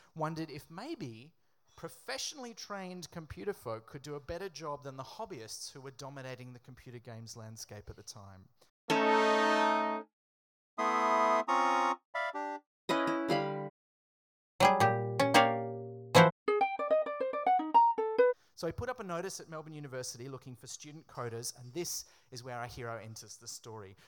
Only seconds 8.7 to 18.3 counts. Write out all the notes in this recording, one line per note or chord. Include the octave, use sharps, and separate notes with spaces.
A3 C#4 D#4 A4
A3 B3 E4 E5 C6 D#6
C4 C#4 F4 A#5 C#6 D#6
D5 E5 F5 B5
D4 G4
C#4 E4 B4 D#5
E4
D3 G3 F5 B5
F#3 G3 G#4
A#2 G4
C#4
A#3 G4 A#4 C#5 D5 F5
E3 F3 E4 F#4 C5
G#4
G5
D5
D#5
D5
C5
D5
F#5
D#4
A#5
A4
B4